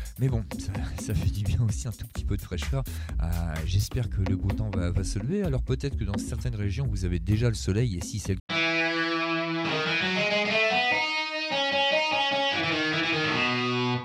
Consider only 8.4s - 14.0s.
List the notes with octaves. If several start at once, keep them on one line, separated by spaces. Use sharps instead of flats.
E3
C#3
D#3
E3
F#3
G#3
G#3
G#3
A3
B3
D#4
C#4
C#4
D#4
C#4
C#4
E3
E3
D#3
E3
E3
D#3
A2
B2